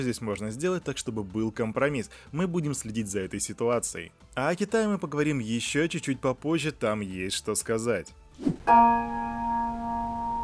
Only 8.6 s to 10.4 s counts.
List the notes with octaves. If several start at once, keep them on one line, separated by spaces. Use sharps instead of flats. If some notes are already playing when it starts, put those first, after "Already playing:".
A#3 G#5